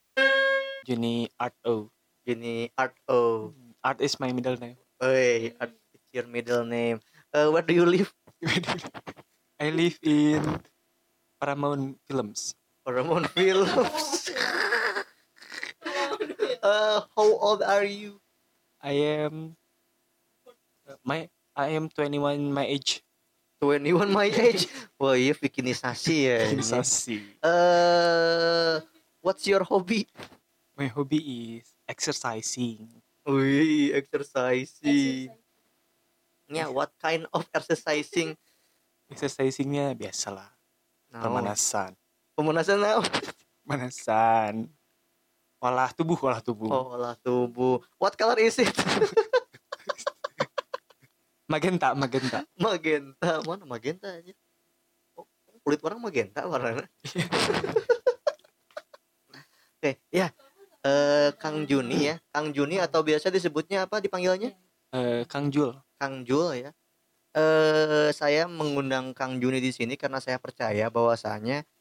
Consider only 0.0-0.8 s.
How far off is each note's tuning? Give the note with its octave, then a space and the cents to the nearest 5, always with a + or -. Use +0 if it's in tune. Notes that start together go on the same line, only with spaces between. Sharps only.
C#5 -40